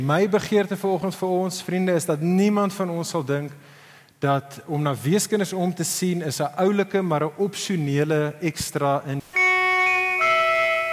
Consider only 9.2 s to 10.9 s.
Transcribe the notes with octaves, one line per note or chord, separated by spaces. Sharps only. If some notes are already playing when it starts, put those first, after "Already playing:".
F#4 C#7
D#7
E5 E6 C7